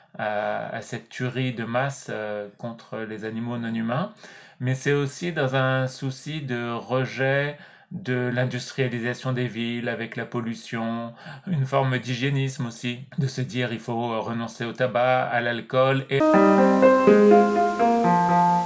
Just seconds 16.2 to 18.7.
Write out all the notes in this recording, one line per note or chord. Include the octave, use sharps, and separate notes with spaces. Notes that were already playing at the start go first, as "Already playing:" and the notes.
Already playing: D#4
G3
C4
C5
G#3
F4
F4
A#3
F3
F3